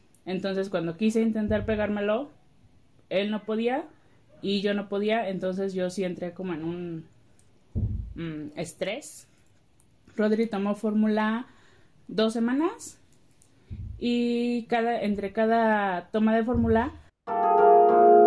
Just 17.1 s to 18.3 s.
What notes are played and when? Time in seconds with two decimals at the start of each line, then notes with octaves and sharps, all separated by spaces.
17.27 A#2 G3 A#3 A4
17.43 G#4
17.58 A#2 F3 A#3 A#4
17.89 A#2 F3 G#3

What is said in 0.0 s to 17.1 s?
Entonces cuando quise intentar pegármelo, él no podía y yo no podía, entonces yo sí entré como en un mm, estrés. Rodri tomó fórmula dos semanas y cada, entre cada toma de fórmula